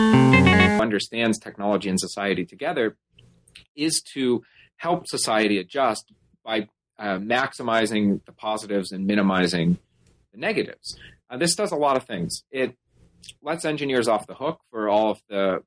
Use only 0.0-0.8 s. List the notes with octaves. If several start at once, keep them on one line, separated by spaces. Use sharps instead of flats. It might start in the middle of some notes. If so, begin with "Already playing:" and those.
Already playing: A3
C3
F#2 C5
F#4
G#3
F#4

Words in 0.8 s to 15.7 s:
understands technology and society together, is to help society adjust by uh, maximizing the positives and minimizing the negatives. Uh, this does a lot of things. It lets engineers off the hook for all of the